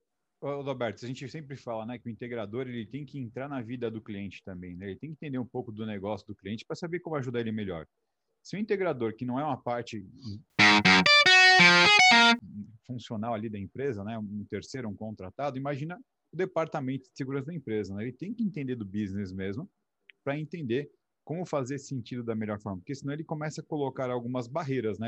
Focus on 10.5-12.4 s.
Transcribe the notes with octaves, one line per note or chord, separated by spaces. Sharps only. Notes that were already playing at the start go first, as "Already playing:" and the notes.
G#2
F#2
D5
F#4
F3
G#4
F#5
A#3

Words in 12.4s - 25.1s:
funcional ali da empresa, né, um terceiro, um contratado, imagina o departamento de segurança da empresa. Né? Ele tem que entender do business mesmo para entender como fazer sentido da melhor forma, porque senão ele começa a colocar algumas barreiras, né?